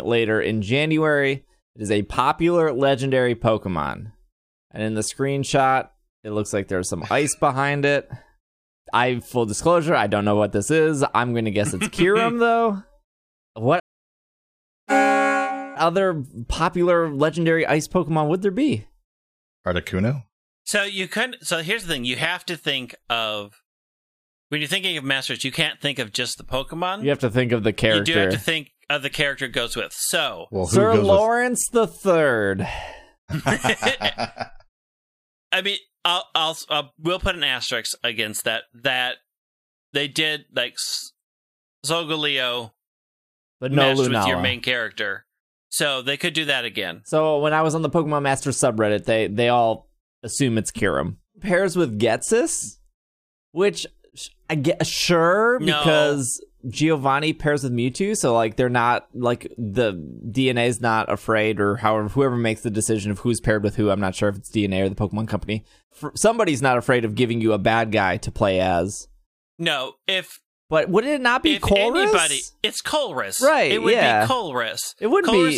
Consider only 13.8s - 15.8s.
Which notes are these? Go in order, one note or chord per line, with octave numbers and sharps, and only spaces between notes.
G#3 C#4 G5